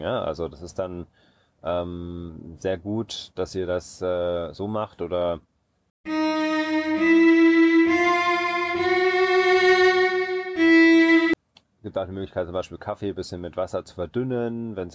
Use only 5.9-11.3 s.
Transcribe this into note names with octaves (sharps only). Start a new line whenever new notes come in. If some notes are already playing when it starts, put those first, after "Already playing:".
D#4
E4
F4
F#4
E4